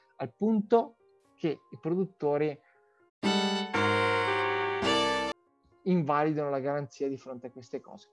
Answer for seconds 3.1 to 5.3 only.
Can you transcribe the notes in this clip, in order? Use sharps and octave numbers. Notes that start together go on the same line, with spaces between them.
G3 G#3 A4 F#5
G#2 F#3 A#4 C5
G4
C2 E3 A4 A#4 D5 F7